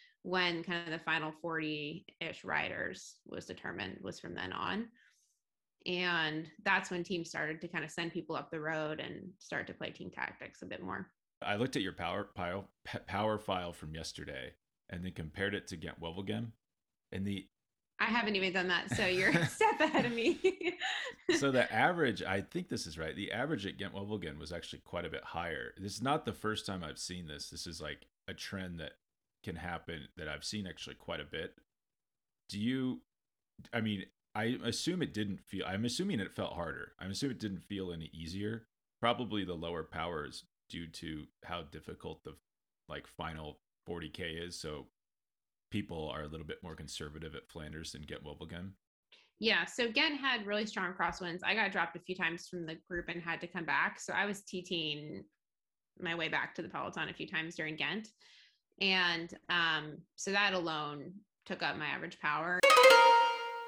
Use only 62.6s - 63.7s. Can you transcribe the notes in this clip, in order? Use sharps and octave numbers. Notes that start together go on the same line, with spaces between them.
C#5
D#5
B4
C5
A#4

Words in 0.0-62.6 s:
when kind of the final 40 ish riders was determined, was from then on. And that's when teams started to kind of send people up the road and start to play team tactics a bit more. I looked at your power pile, power file from yesterday, and then compared it to Ghent Wevelgem. And the I haven't even done that, so you're a step ahead of me. so the average, I think this is right. The average at Ghent Wevelgem was actually quite a bit higher. This is not the first time I've seen this. This is like a trend that can happen that I've seen actually quite a bit. Do you? I mean, I assume it didn't feel. I'm assuming it felt harder. I'm assuming it didn't feel any easier. Probably the lower powers due to how difficult the like final 40k is. So people are a little bit more conservative at Flanders than Ghent Wevelgem. Yeah, so Ghent had really strong crosswinds. I got dropped a few times from the group and had to come back. So I was TTing my way back to the peloton a few times during Ghent. And um, so that alone took up my average power.